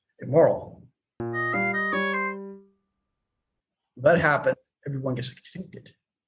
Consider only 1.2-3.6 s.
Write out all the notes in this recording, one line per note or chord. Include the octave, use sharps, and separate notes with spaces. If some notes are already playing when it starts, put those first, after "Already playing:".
Already playing: A#2
D#5
G3 F5
D#5
G3 C#5
C5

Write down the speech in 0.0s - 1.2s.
immoral.